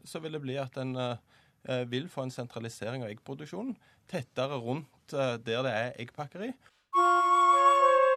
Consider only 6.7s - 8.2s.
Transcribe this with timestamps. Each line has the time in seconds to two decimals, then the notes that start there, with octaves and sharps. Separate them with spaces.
6.94 F4 C#6
7.23 F4
7.52 C#5
7.81 C5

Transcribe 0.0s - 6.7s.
så vil det bli at en vil få en sentralisering av eggproduksjonen tettere rundt eh, der det er eggpakkeri,